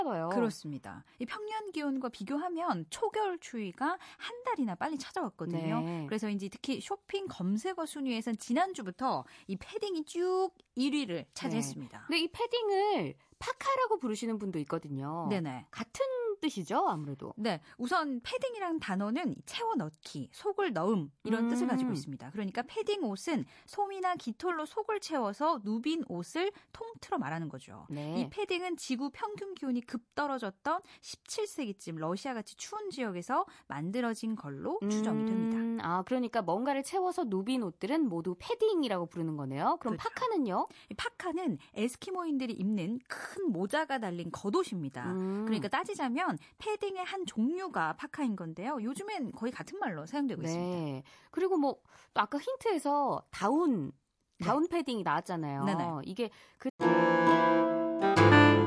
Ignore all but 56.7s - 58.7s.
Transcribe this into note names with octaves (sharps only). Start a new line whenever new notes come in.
E3 F3 A#3 D4
E4 C5 E5
G3 D#5
G#2 D3 E3 F3
D4 E4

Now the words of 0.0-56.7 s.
봐요. 그렇습니다. 이 평년 기온과 비교하면 초겨울 추위가 한 달이나 빨리 찾아왔거든요. 네. 그래서 이제 특히 쇼핑 검색어 순위에선 지난주부터 이 패딩이 쭉 1위를 차지했습니다. 근데 이 패딩을 파카라고 부르시는 분도 있거든요. 네네. 같은 뜻이죠, 아무래도. 네, 우선 패딩이란 단어는 채워 넣기, 속을 넣음 이런 음. 뜻을 가지고 있습니다. 그러니까 패딩 옷은 솜이나 깃털로 속을 채워서 누빈 옷을 통틀어 말하는 거죠. 네. 이 패딩은 지구 평균 기온이 급 떨어졌던 17세기쯤 러시아 같이 추운 지역에서 만들어진 걸로 추정이 됩니다. 음, 아, 그러니까 뭔가를 채워서 누빈 옷들은 모두 패딩이라고 부르는 거네요. 그럼 그렇죠. 파카는요? 이 파카는 에스키모인들이 입는 큰 모자가 달린 겉옷입니다. 음. 그러니까 따지자면 패딩의 한 종류가 파카인 건데요. 요즘엔 거의 같은 말로 사용되고 있습니다. 네. 그리고 뭐, 또 아까 힌트에서 다운, 다운 패딩이 나왔잖아요. 네네. 이게 그